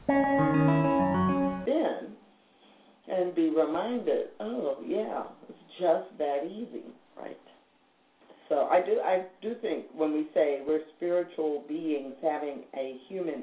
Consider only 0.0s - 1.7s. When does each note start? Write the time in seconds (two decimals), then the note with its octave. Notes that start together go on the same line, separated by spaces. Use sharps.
0.09 C#4
0.24 C#4
0.39 D#3
0.54 C#4
0.68 E4
0.84 C#4
0.99 F#2
1.14 F#3
1.29 C#4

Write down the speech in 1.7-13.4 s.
in and be reminded, oh, yeah, it's just that easy. Right. So I do I do think when we say we're spiritual beings having a human